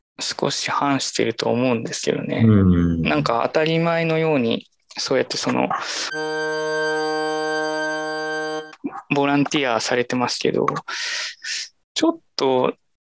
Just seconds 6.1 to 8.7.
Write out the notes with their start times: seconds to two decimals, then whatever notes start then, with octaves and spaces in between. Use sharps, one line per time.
6.11 D#3 G6